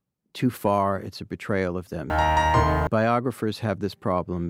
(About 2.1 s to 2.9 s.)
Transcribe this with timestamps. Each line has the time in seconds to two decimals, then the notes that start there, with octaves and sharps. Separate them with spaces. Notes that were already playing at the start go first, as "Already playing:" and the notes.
Already playing: D#2 D#3 G5
2.19 A#5
2.37 A#5
2.54 F1 D#2 D#3 C6